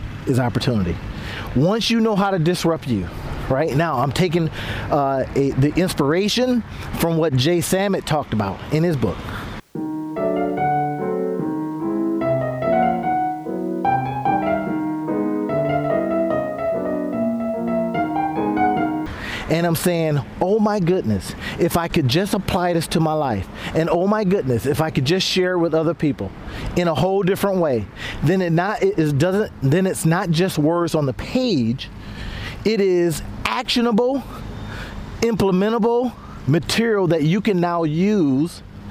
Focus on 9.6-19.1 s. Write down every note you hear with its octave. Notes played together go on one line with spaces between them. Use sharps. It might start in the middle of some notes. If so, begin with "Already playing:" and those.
D#3
F#3 A3 D4 E5
F5
D3 F#5
F#3 A3 C4
D#3
G#3 C4 E4
C3 E5
D#5
F3 A#3 C#4 E5
F#5
F5
D#3 F#5
F#3 B3 E4
C3 G5
G#5
D#3 G3 G5
E5
F5
D#3
G#3 B3 D#4
D3 E5
E5
F5
E5
G3 B3 E4 D#5
E5
C#3 D#5
E5
F#3 B3 D4
D#5
A#2 E5
E5
F3 A#3
E5
D#3 F5
G5
G#3 B3 D#4 G#5
F#5
D#3 F5